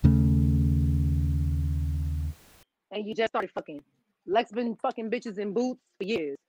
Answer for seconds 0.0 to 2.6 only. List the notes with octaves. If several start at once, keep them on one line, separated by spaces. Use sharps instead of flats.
D#2 C#3 A3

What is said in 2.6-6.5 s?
and you just started fucking. Lex been fucking bitches in boots for years.